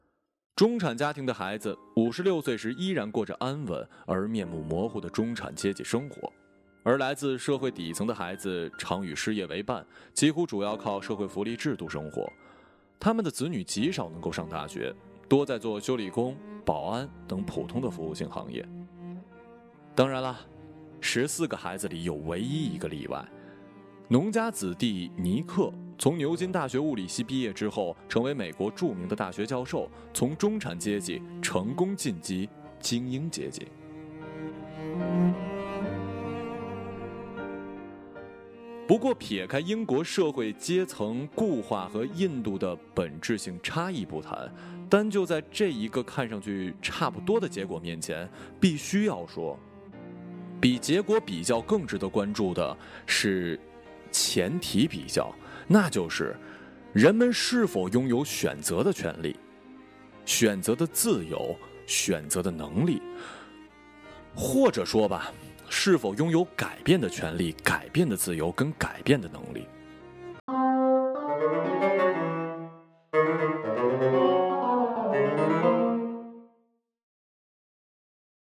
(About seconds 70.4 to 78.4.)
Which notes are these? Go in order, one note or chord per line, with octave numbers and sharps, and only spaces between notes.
C4
D4
D3
D#3
E3
F#3 C#4
G3
F#3
E3
D#3
E3
D#3
A2
B2
C3
C3
F#3 C4
C#4
C#4
B3
A#3
A3
G3
C#3 G#3
D3
D#3
E3
F3 A#3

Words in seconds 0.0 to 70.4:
中产家庭的孩子五十六岁时依然过着安稳而面目模糊的中产阶级生活，而来自社会底层的孩子常与失业为伴，几乎主要靠社会福利制度生活。他们的子女极少能够上大学，多在做修理工、保安等普通的服务性行业。当然了。十四个孩子里有唯一一个例外，农家子弟尼克从牛津大学物理系毕业之后，成为美国著名的大学教授，从中产阶级成功晋级精英阶级。不过，撇开英国社会阶层固化和印度的本质性差异不谈，单就在这一个看上去差不多的结果面前，必须要说。比结果比较更值得关注的是前提比较，那就是人们是否拥有选择的权利、选择的自由、选择的能力，或者说吧，是否拥有改变的权利、改变的自由跟改变的能力。